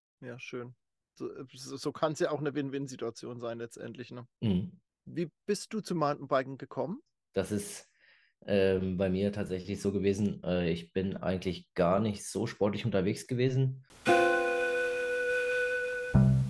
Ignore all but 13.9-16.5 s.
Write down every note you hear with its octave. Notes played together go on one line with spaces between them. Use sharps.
C4 F4 B4
C2 C3 G3